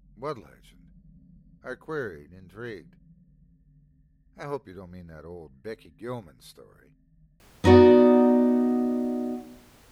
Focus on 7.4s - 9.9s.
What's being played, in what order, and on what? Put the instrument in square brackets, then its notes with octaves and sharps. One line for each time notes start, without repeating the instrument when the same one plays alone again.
[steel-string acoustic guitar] B3 D#4 F#4 D5 F#5